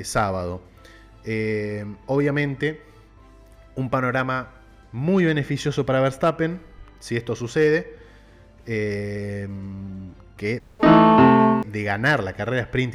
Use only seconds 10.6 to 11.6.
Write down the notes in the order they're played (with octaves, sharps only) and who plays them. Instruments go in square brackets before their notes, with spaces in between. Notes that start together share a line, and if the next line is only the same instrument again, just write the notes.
[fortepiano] E3 D#4 [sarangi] A3
[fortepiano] C3